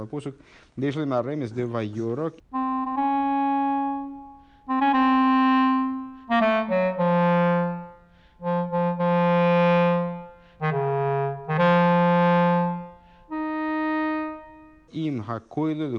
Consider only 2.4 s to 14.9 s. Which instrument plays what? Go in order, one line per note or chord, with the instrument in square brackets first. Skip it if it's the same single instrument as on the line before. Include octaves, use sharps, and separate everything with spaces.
[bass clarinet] C4
C4
C#4
C4
C#4
C4
A#3
A3
F#3
F3
F3
F3
F3
D#3
C#3
D#3
F3
D#4